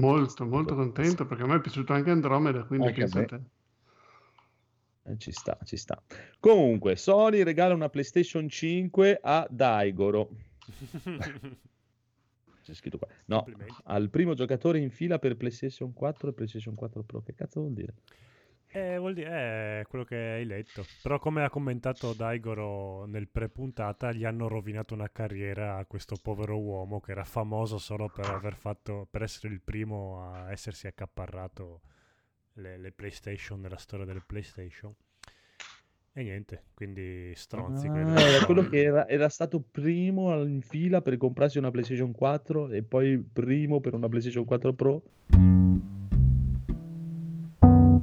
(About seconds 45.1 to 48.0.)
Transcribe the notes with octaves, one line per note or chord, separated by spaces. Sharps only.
C#2 F#2
G2
F1 C2
D3 E3
C#2 F#2 D#3 B3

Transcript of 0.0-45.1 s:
molto molto contento perché a me è piaciuto anche Andromeda quindi Anche a me. pensate Eh, ci sta, ci sta. Comunque, Sony regala una PlayStation 5 a Daigoro. C'è scritto qua. No, al primo giocatore in fila per PlayStation 4 e PlayStation 4 Pro. Che cazzo vuol dire? Eh, vuol dire, è quello che hai letto. Però come ha commentato Daigoro nel pre-puntata, gli hanno rovinato una carriera a questo povero uomo che era famoso solo per aver fatto, per essere il primo a essersi accaparrato le, le PlayStation nella storia delle PlayStation. E niente, quindi stronzi. Ah, era quello che era, era stato primo in fila per comprarsi una PlayStation 4 e poi primo per una PlayStation 4 Pro.